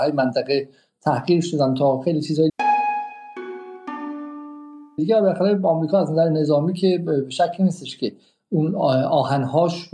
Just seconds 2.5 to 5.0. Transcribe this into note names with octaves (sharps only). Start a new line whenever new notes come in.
G#5
F#4
D4